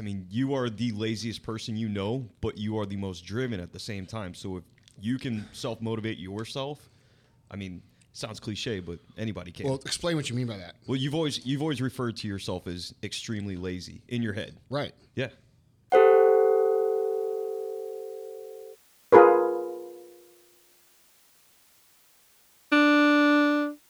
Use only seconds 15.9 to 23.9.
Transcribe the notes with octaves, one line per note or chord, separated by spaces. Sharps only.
G4 A4 C5 F#5
F4 G#4 A#4 B4
D4